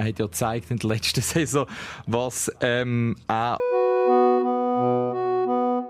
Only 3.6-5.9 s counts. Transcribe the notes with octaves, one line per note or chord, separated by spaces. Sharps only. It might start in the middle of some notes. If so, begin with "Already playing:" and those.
Already playing: B4
F#4
B3
B3
B2
F#4
B3